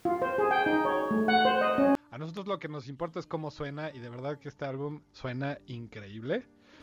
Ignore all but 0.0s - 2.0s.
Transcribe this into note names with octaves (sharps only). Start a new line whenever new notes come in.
F4
C5
G#4
G5
D#4
C#5
A3
F#5
C5
D#5
C#4